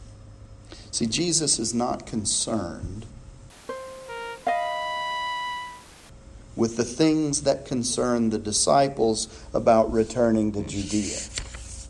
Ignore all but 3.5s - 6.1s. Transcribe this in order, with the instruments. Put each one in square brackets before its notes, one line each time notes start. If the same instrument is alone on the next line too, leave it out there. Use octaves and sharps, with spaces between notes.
[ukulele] C5
[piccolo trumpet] A#4
[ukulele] D#5 F5 [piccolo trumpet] B5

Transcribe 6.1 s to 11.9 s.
with the things that concern the disciples about returning to Judea.